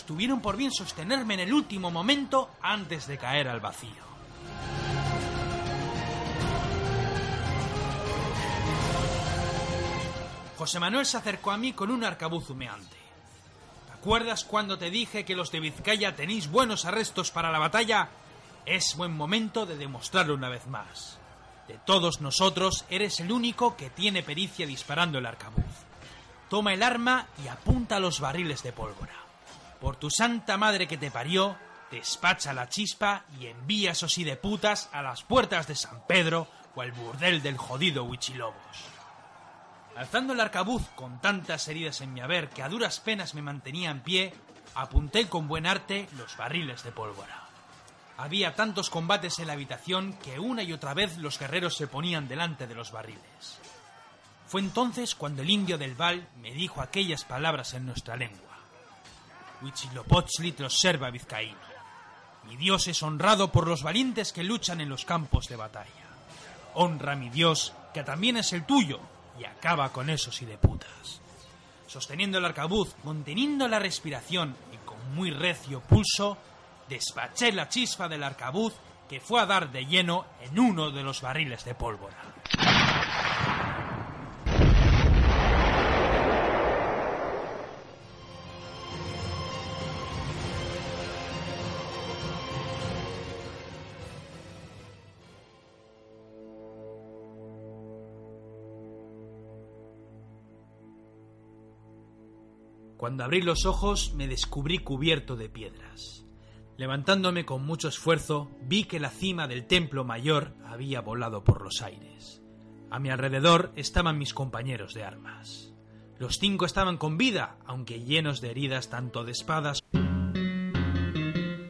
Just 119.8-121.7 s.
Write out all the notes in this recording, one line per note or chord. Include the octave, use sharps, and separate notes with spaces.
F2 C#3 F#3
F#3
F2 C#3 F3
F3
D#3
F3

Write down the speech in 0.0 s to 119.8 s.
tuvieron por bien sostenerme en el último momento antes de caer al vacío. José Manuel se acercó a mí con un arcabuz humeante. ¿Te acuerdas cuando te dije que los de Vizcaya tenéis buenos arrestos para la batalla? Es buen momento de demostrarlo una vez más. De todos nosotros, eres el único que tiene pericia disparando el arcabuz. Toma el arma y apunta a los barriles de pólvora. Por tu santa madre que te parió, despacha la chispa y envía esos de putas a las puertas de San Pedro o al burdel del jodido Huichilobos. Alzando el arcabuz con tantas heridas en mi haber que a duras penas me mantenía en pie, apunté con buen arte los barriles de pólvora. Había tantos combates en la habitación que una y otra vez los guerreros se ponían delante de los barriles. Fue entonces cuando el indio del Val me dijo aquellas palabras en nuestra lengua. Huitzilopochtli observa vizcaíno. Mi Dios es honrado por los valientes que luchan en los campos de batalla. Honra a mi Dios, que también es el tuyo, y acaba con esos putas. Sosteniendo el arcabuz, conteniendo la respiración y con muy recio pulso, despaché la chispa del arcabuz que fue a dar de lleno en uno de los barriles de pólvora. Cuando abrí los ojos me descubrí cubierto de piedras. Levantándome con mucho esfuerzo, vi que la cima del templo mayor había volado por los aires. A mi alrededor estaban mis compañeros de armas. Los cinco estaban con vida, aunque llenos de heridas tanto de espadas